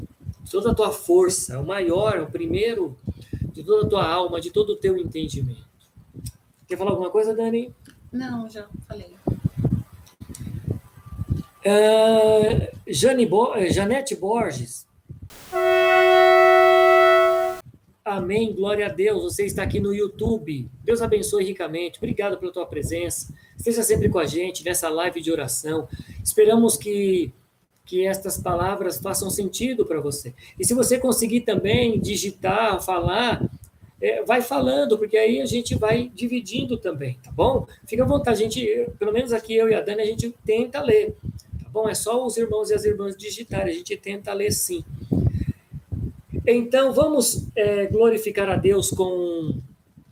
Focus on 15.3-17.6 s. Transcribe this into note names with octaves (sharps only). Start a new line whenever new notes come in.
F#4 E5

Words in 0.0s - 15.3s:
De toda a tua força, é o maior, é o primeiro de toda a tua alma, de todo o teu entendimento. Quer falar alguma coisa, Dani? Não, já falei. Uh, Jane Bo eh, Janete Borges,